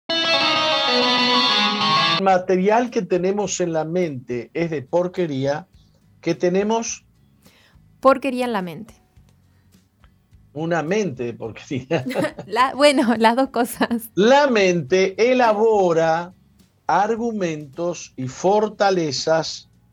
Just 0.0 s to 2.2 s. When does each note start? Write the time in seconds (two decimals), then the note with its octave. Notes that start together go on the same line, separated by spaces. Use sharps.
0.10 E4
0.25 E4
0.33 C#4
0.40 D#4
0.56 D#4
0.72 C#4
0.88 B3
1.02 B3
1.18 B3
1.34 C#4
1.49 G#3
1.81 D#3
1.96 E3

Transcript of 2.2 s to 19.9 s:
material que tenemos en la mente es de porquería, ¿qué tenemos? Porquería en la mente. Una mente de porquería. bueno, las dos cosas. La mente elabora argumentos y fortalezas